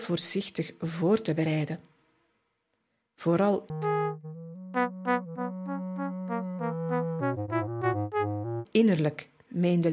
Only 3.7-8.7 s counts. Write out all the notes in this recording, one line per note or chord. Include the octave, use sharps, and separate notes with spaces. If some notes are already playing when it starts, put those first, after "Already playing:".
Already playing: D#3
G#4
D#3
E3
F#3
B3
B3
E3
F#3 B3
C#4
C#4
A#3
E3 A#3
B3
B2 C#4
G#2
G#2
A#2 E4
G#2
A#2
A#2 F#4
G#2
G#2 G#4
A#2